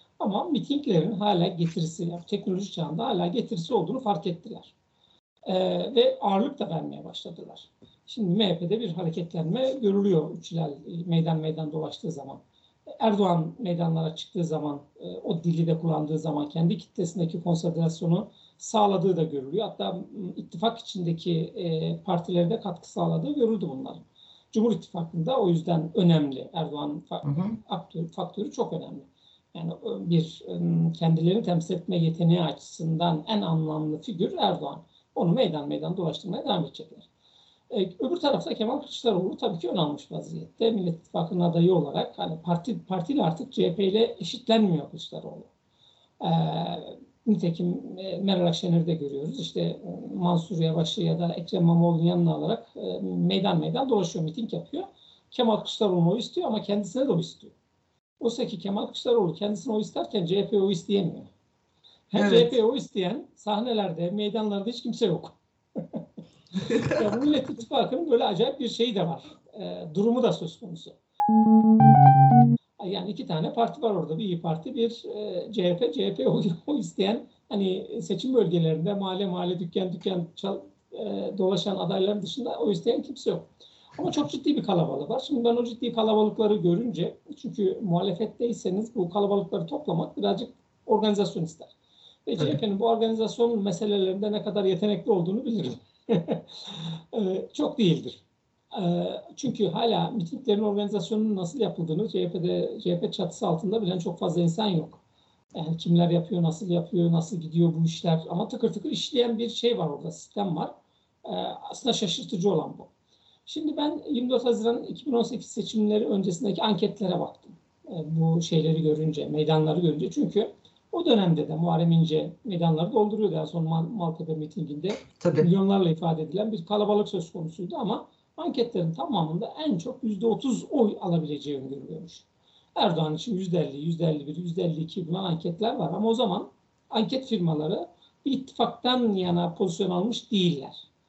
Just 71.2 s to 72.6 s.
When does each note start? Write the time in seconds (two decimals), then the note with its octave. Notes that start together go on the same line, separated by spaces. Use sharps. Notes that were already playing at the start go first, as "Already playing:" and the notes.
Already playing: G#5
71.29 A3
71.46 A3
71.63 A3
71.80 C#3 G5
71.95 C#3 F#5
72.06 G5
72.15 C#3
72.31 A#3 F#5